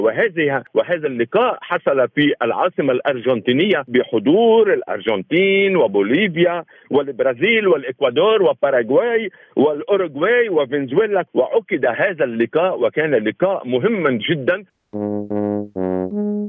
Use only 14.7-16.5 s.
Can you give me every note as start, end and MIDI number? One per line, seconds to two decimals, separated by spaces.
14.94 15.21 44
15.30 15.60 44
15.76 16.04 42
16.12 16.45 56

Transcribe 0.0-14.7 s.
وهذه وهذا اللقاء حصل في العاصمة الأرجنتينية بحضور الأرجنتين وبوليفيا والبرازيل والإكوادور وباراغواي والأوروغواي وفنزويلا. وعقد هذا اللقاء وكان لقاء مهما جدا.